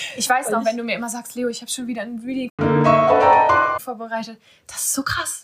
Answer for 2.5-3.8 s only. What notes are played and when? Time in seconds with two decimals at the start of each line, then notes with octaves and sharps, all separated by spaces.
2.59 D3 A#3 D#4
2.84 D#5 E5 C#6
3.07 A4 B4 D#5 F#5
3.20 D5 G5 A5 A#5
3.33 D#5
3.49 C6 D6 F#6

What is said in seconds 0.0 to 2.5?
Ich weiß noch, wenn du mir immer sagst, Leo, ich habe schon wieder ein Reading